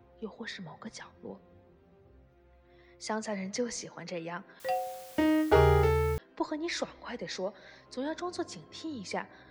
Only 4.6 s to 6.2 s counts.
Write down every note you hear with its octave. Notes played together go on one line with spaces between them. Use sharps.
C5 F#5
D#4
D#2 C#3 G4 G#4 A#4
A4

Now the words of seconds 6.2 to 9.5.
不和你爽快地说，总要装作警惕一下，